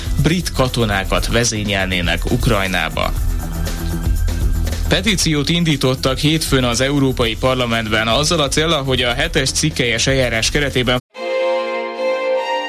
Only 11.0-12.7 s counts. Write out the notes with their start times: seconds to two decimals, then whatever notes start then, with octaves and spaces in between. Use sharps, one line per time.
11.17 A#3 F4 G#4 C5
11.97 A#3 D4 G4 C5
12.38 A#5